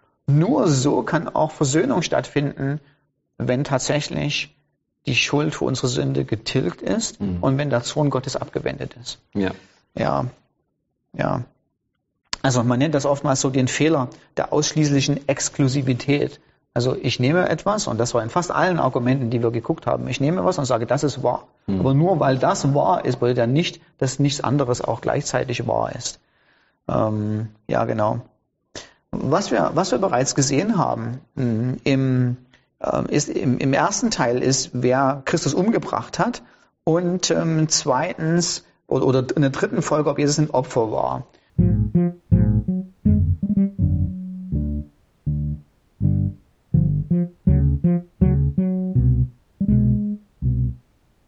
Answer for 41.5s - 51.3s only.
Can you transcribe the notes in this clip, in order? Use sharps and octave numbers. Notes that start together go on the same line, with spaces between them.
A#1 G#2 F3
F3
A#1 G#2 F3
F#3
G1 F2 D3 G#3
G3
G#3
G3
G1 F2 D3 F#3
D2 D3
D2 D3
G1 G2 D3
G1 G2 D3 F3
F3
D2 C#3 F#3
F3
D2 C#3 F#3
F#3
C2 B2
G3
C2 B2 G#3
C2 B2